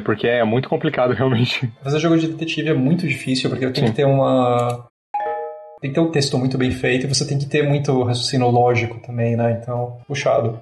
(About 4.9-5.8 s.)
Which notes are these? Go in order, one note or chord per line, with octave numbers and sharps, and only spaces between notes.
G#5
D#5
A#4